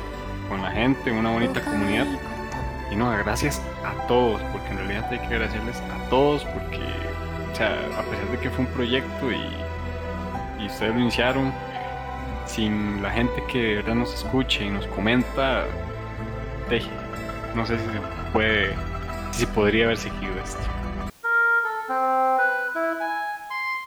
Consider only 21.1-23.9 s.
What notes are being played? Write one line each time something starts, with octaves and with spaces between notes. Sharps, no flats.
A#4
A4
C4
B4
E4
G#5
C6